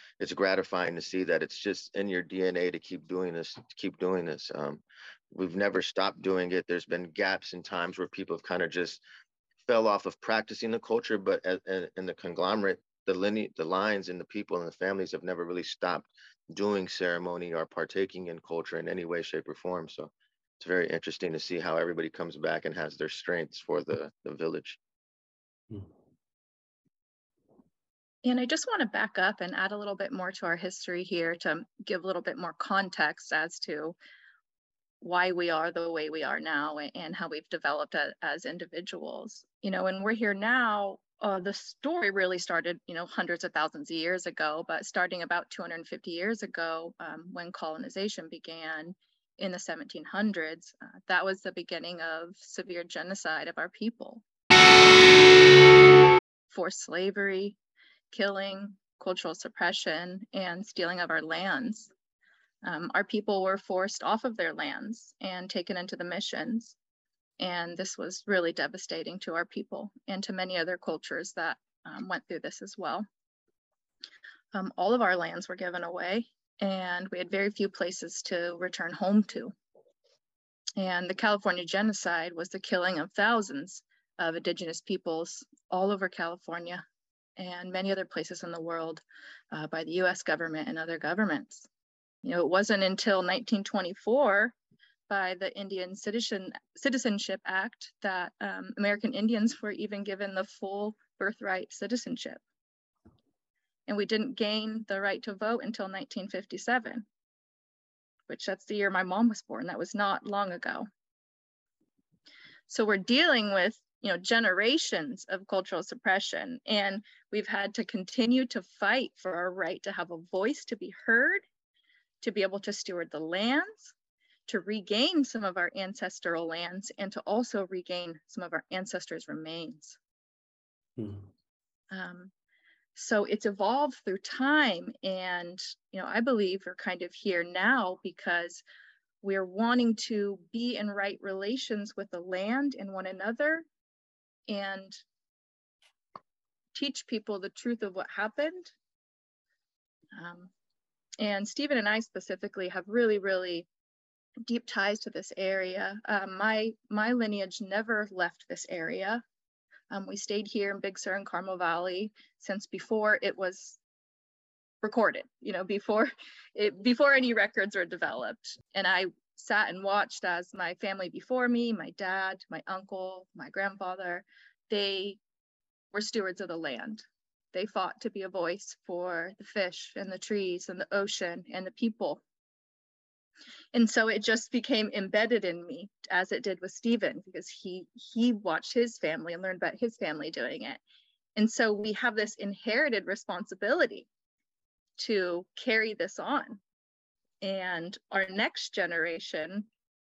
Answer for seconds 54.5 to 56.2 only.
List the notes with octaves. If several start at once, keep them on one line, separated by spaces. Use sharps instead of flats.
F#4 A4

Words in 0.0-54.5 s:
it's gratifying to see that it's just in your dna to keep doing this to keep doing this. Um, we've never stopped doing it. There's been gaps in times where people have kind of just fell off of practicing the culture but in the conglomerate the the lines and the people and the families have never really stopped doing ceremony or partaking in culture in any way, shape, or form. So it's very interesting to see how everybody comes back and has their strengths for the, the village. Hmm. And I just want to back up and add a little bit more to our history here to give a little bit more context as to why we are the way we are now and how we've developed as individuals. You know, and we're here now. Uh, the story really started, you know, hundreds of thousands of years ago, but starting about 250 years ago, um, when colonization began in the 1700s, uh, that was the beginning of severe genocide of our people,